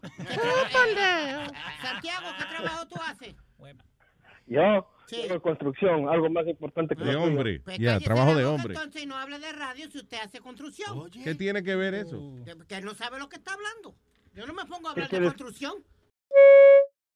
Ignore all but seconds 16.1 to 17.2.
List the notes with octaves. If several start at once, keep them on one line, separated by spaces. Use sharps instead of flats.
C#5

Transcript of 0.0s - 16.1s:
Futboleo. Santiago, ¿qué trabajo tú haces? Yo, yo construcción, algo más importante que De lo hombre. Pues Ya, trabajo de boca, hombre. Entonces, y no hable de radio si usted hace construcción. ¿Qué tiene que ver eso? Que, que él no sabe lo que está hablando. Yo no me pongo a hablar ¿Qué de quieres? construcción.